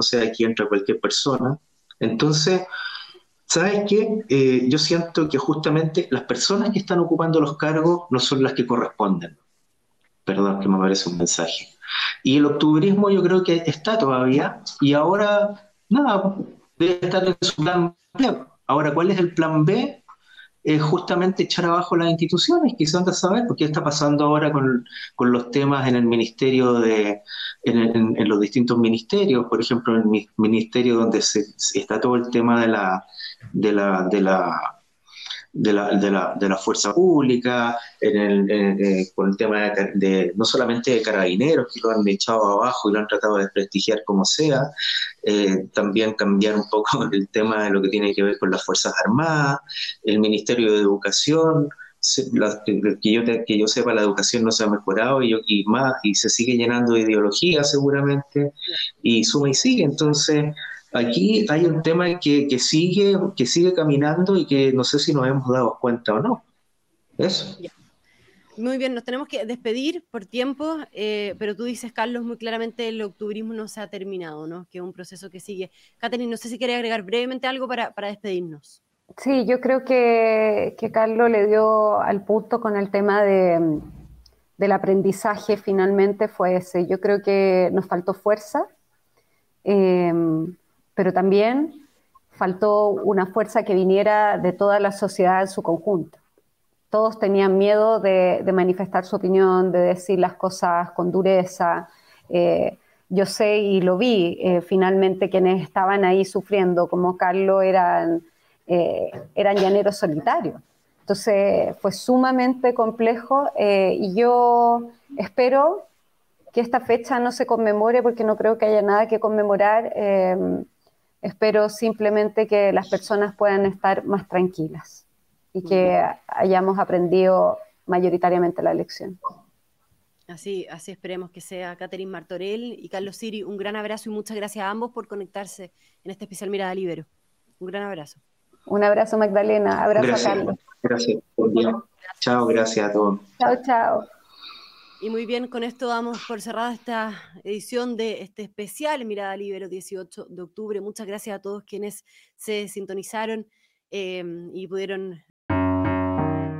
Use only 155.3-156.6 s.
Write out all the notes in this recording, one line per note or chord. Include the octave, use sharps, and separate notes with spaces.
F#2
F#2
D#3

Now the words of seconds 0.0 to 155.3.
sé, aquí entra cualquier persona. Entonces, ¿sabes qué? Eh, yo siento que justamente las personas que están ocupando los cargos no son las que corresponden. Perdón, que me parece un mensaje. Y el octubrismo yo creo que está todavía y ahora, nada, debe estar en su plan B. Ahora, ¿cuál es el plan B? Es justamente echar abajo las instituciones, quizás de saber, porque está pasando ahora con, los temas en el ministerio de, en, los distintos ministerios, por ejemplo, en el ministerio donde se, está todo el tema de la, de la de la, de la, de la fuerza pública, en el, eh, con el tema de, no solamente de carabineros que lo han echado abajo y lo han tratado de desprestigiar como sea, eh, también cambiar un poco el tema de lo que tiene que ver con las Fuerzas Armadas, el Ministerio de Educación, que, yo que yo sepa la educación no se ha mejorado y, y más y se sigue llenando de ideología seguramente y suma y sigue. Entonces aquí hay un tema que, sigue, que sigue caminando y que no sé si nos hemos dado cuenta o no. Eso. Muy bien, nos tenemos que despedir por tiempo, eh, pero tú dices, Carlos, muy claramente el octubrismo no se ha terminado, ¿no? Que es un proceso que sigue. Catherine, no sé si quiere agregar brevemente algo para, despedirnos. Sí, yo creo que, Carlos le dio al punto con el tema de, del aprendizaje finalmente fue ese. Yo creo que nos faltó fuerza. Eh, pero también faltó una fuerza que viniera de toda la sociedad en su conjunto. Todos tenían miedo de, manifestar su opinión, de decir las cosas con dureza. Eh, yo sé y lo vi, eh, finalmente quienes estaban ahí sufriendo, como Carlos, eran, eh, eran llaneros solitarios. Entonces fue sumamente complejo y yo espero que esta fecha no se conmemore porque no creo que haya nada que conmemorar Espero simplemente que las personas puedan estar más tranquilas y que hayamos aprendido mayoritariamente la lección. Así, así esperemos que sea Catherine Martorell y Carlos Siri. Un gran abrazo y muchas gracias a ambos por conectarse en este especial Mirada Libero. Un gran abrazo. Un abrazo, Magdalena. Abrazo a Carlos. Gracias. Chao, gracias a todos. Chao, chao. Y muy bien, con esto damos por cerrada esta edición de este especial Mirada Libero 18 de octubre. Muchas gracias a todos quienes se sintonizaron em, y pudieron